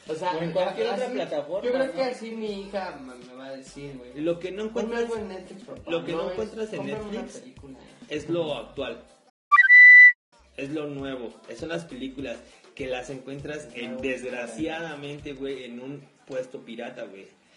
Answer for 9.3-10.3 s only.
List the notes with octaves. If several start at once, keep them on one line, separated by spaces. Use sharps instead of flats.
D6
B6
G6
B6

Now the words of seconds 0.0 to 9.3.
O sea, O en cualquier otra plataforma, Yo creo ¿no? que así mi hija me, me va a decir, güey. Lo que no Ponme encuentras algo en Netflix, papá. lo que no encuentras en Netflix es lo actual,